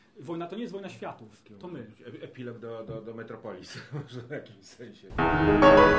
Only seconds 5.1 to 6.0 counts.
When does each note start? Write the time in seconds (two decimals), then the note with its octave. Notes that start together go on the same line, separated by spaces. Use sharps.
5.18 E2
5.32 D#3
5.48 G#3
5.62 E2 C#5 C#6
5.77 B4 B5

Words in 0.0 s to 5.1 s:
Wojna to nie jest wojna światów, to my. Epilog do, do, do Metropolis, może w jakimś sensie.